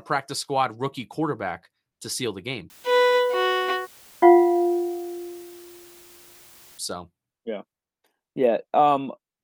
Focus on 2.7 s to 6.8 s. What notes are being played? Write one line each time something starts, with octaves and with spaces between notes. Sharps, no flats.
B4
F#4
F4 F5 F#5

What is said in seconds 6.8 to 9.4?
So Yeah. Yeah. Um.